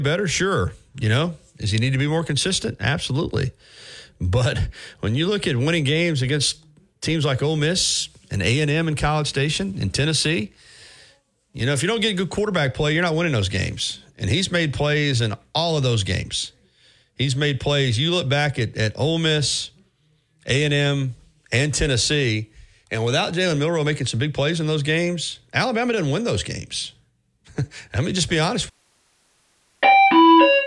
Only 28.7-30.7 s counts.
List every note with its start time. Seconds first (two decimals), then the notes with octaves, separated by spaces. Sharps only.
29.84 G5
30.12 E4
30.41 C#5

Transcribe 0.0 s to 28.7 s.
better? Sure. You know, does he need to be more consistent? Absolutely. But when you look at winning games against teams like Ole Miss and A and College Station in Tennessee, you know, if you don't get good quarterback play, you're not winning those games. And he's made plays in all of those games. He's made plays. You look back at, at Ole Miss, A and Tennessee, and without Jalen Milroe making some big plays in those games, Alabama didn't win those games. Let me just be honest